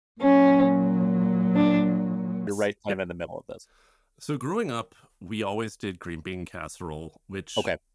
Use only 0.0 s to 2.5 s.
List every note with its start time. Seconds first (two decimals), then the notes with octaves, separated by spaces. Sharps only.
0.20 A#2 F#3 C#4
1.56 D4